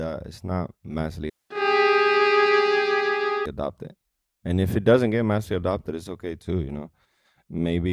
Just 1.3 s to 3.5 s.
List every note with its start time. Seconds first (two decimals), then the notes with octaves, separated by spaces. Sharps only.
1.54 G4 G#4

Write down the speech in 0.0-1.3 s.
that it's not massively